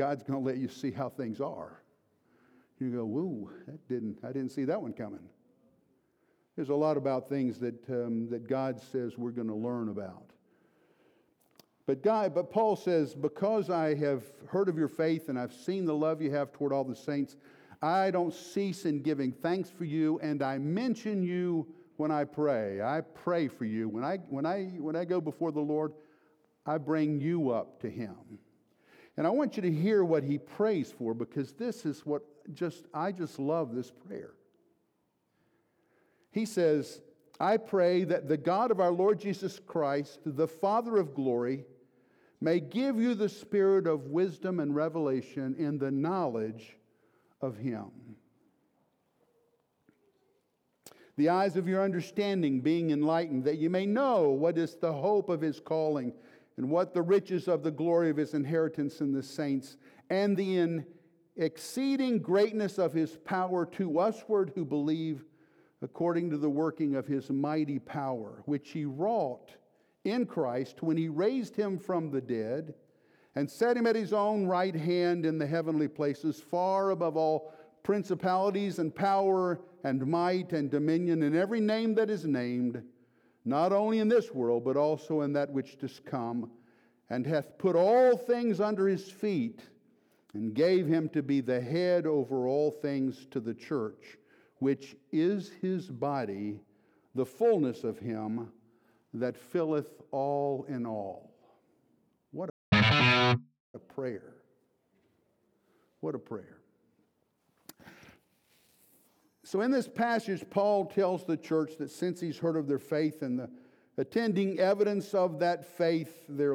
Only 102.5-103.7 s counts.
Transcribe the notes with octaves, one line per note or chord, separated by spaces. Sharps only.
G#2
A2
D3
B2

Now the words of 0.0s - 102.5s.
God's going to let you see how things are. You go, whoa, that didn't, I didn't see that one coming. There's a lot about things that, um, that God says we're going to learn about. But, God, but Paul says, because I have heard of your faith and I've seen the love you have toward all the saints, I don't cease in giving thanks for you, and I mention you when I pray. I pray for you. When I, when I, when I go before the Lord, I bring you up to Him. And I want you to hear what he prays for because this is what just, I just love this prayer. He says, I pray that the God of our Lord Jesus Christ, the Father of glory, may give you the spirit of wisdom and revelation in the knowledge of him. The eyes of your understanding being enlightened, that you may know what is the hope of his calling and what the riches of the glory of his inheritance in the saints, and the in exceeding greatness of his power to usward who believe, according to the working of his mighty power, which he wrought in Christ when he raised him from the dead and set him at his own right hand in the heavenly places, far above all principalities and power and might and dominion and every name that is named not only in this world, but also in that which is come, and hath put all things under his feet, and gave him to be the head over all things to the church, which is his body, the fullness of him that filleth all in all. What